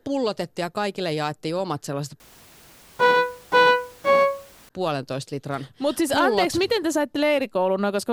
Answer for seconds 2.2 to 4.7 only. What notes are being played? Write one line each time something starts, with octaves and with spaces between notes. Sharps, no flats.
B4
B4
C#5